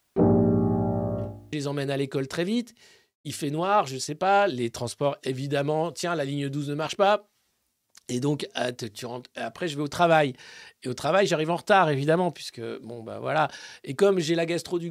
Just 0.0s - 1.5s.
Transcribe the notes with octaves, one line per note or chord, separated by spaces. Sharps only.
A#1 G#2 G4